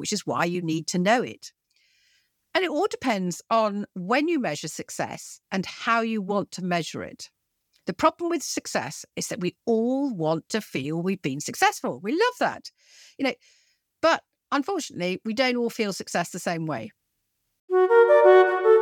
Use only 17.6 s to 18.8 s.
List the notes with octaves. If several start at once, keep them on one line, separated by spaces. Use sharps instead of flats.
F#4
A#4
D5
F#4
F#4
A4